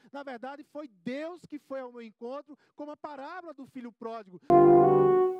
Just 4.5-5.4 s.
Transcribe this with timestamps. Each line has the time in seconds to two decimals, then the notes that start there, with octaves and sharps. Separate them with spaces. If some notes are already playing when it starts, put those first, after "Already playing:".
Already playing: F2 D3 G3 B3 F4
4.80 F#4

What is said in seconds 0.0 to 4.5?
Na verdade, foi Deus que foi ao meu encontro, como a parábola do filho pródigo.